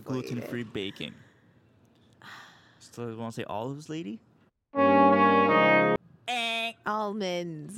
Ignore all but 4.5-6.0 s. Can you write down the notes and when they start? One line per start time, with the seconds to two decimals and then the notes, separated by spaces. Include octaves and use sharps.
4.74 G2 G3 A#3 C#4
5.11 C#4
5.47 C#3 F3 G#3 D#4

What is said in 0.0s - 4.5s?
gluten-free baking. Still want to say olives, lady?